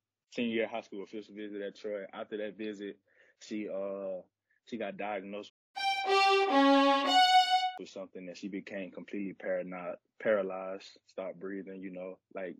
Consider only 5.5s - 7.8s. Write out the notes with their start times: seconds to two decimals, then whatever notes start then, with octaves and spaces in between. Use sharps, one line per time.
5.77 G5
6.08 G4
6.53 C#4
7.08 F#5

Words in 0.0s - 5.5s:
senior year high school official visit at Troy. After that visit, she uh she got diagnosed